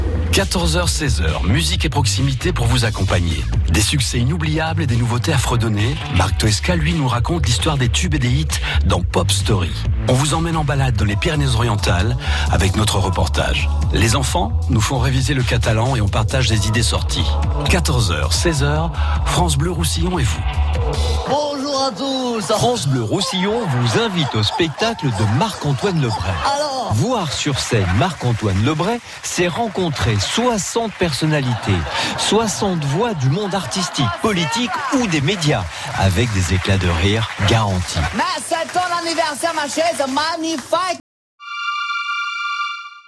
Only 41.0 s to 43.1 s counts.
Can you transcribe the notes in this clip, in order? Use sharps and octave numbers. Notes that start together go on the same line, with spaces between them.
D6 F6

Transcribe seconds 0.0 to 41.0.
14h-16h, musique et proximité pour vous accompagner. Des succès inoubliables et des nouveautés à fredonner. Marc Toesca, lui, nous raconte l'histoire des tubes et des hits dans Pop Story. On vous emmène en balade dans les Pyrénées-Orientales avec notre reportage. Les enfants nous font réviser le catalan et on partage des idées sorties. 14h, 16h, France Bleu Roussillon et vous. Bonjour à tous France Bleu Roussillon vous invite au spectacle de Marc-Antoine Lebray. Alors Voir sur scène Marc-Antoine Lebray, c'est rencontrer 60 personnalités, 60 voix du monde artistique, politique ou des médias, avec des éclats de rire garantis. Mais c'est ton anniversaire, ma chérie, c'est magnifique,